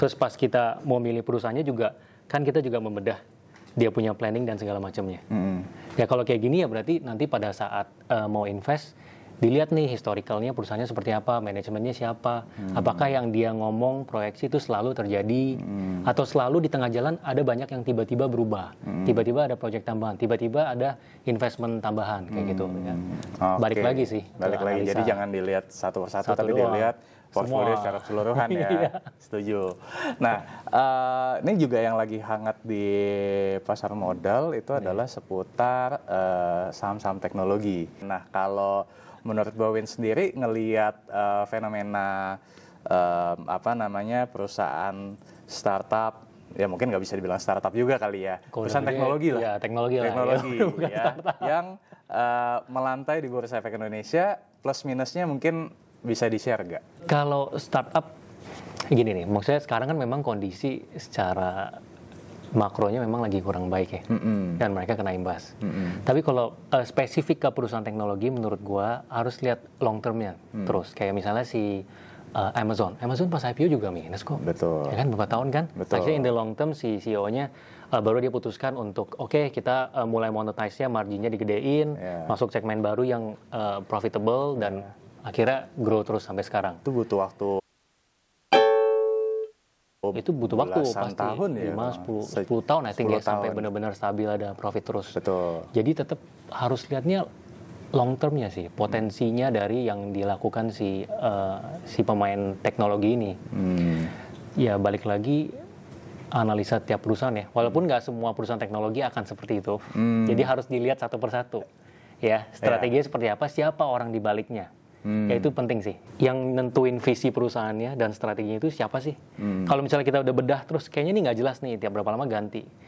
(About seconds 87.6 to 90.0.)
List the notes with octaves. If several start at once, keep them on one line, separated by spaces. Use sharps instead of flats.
A4 C#5 G5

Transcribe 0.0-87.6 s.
terus pas kita mau milih perusahaannya juga kan kita juga membedah dia punya planning dan segala macamnya mm -hmm. ya kalau kayak gini ya berarti nanti pada saat uh, mau invest dilihat nih historicalnya perusahaannya seperti apa, manajemennya siapa, hmm. apakah yang dia ngomong proyeksi itu selalu terjadi hmm. atau selalu di tengah jalan ada banyak yang tiba-tiba berubah, hmm. tiba-tiba ada proyek tambahan, tiba-tiba ada investment tambahan kayak gitu. hmm. gitu. Ya. Okay. Balik lagi sih. Balik lagi. Jadi jangan dilihat satu persatu, satu tapi doang. dilihat portfolio secara keseluruhan ya. Iya. Setuju. Nah, uh, ini juga yang lagi hangat di pasar modal itu iya. adalah seputar uh, saham-saham teknologi. Nah, kalau menurut Bawin sendiri ngelihat uh, fenomena uh, apa namanya perusahaan startup ya mungkin nggak bisa dibilang startup juga kali ya Kalo perusahaan teknologi lah ya teknologi, teknologi lah, ya, ya yang uh, melantai di bursa efek Indonesia plus minusnya mungkin bisa di share nggak kalau startup gini nih maksudnya sekarang kan memang kondisi secara makronya memang lagi kurang baik ya, mm -hmm. dan mereka kena imbas. Mm -hmm. Tapi kalau uh, spesifik ke perusahaan teknologi, menurut gua harus lihat long termnya mm. terus. Kayak misalnya si uh, Amazon, Amazon pas IPO juga minus kok. Betul. Ya kan beberapa tahun kan. Betul. Akhirnya in the long term si CEO-nya uh, baru dia putuskan untuk oke okay, kita uh, mulai monetize-nya, marginnya digedein, yeah. masuk segmen baru yang uh, profitable dan yeah akhirnya grow terus sampai sekarang. Itu butuh waktu.